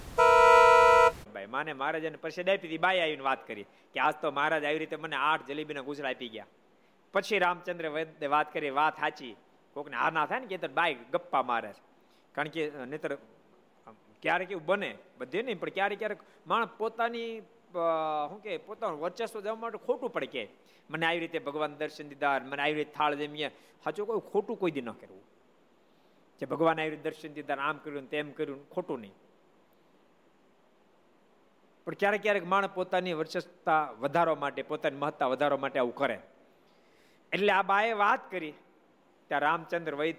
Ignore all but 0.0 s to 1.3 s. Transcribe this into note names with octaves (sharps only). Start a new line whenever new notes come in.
A#4 B4 E5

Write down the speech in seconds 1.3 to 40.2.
બાઈ, માને મહારાજાને પ્રસાદ આપી હતી, બાઈ આવીને વાત કરી કે આજ તો મહારાજ આવી રીતે મને આઠ જલેબીના ગુજરા આપી ગયા. પછી રામચંદ્ર વાત કરી, વાત સાચી. કોકને આ ના થાય ને કે બાઈક ગપ્પા મારે કારણ કે નહીતર ક્યારેક એવું બને, બધે નહીં, પણ ક્યારેક ક્યારેક માણસ પોતાની શું કે, પોતાનું વર્ચસ્વ જવા માટે ખોટું પડે કે, મને આવી રીતે ભગવાન દર્શન દીધા મને આવી રીતે થાળ જમીએ સાચું કોઈ ખોટું કોઈ દી ન કરવું. જે ભગવાન આવી રીતે દર્શન દીધા આમ કર્યું તેમ કર્યું ખોટું નહીં. પણ ક્યારેક ક્યારેક માણસ પોતાની વર્ચસ્વતા વધારવા માટે, પોતાની મહત્તા વધારવા માટે આવું કરે. એટલે આ બાએ વાત કરી. ત્યાં રામચંદ્ર વૈદ